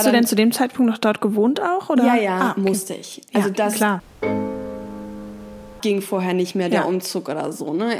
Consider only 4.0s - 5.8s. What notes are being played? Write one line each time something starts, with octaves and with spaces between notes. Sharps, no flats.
G#2 C4 A4 D#5 C#7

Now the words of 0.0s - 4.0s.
Hast du denn zu dem Zeitpunkt noch dort gewohnt auch? Oder? Ja, ja, ah, okay. musste ich. Also ja, das klar.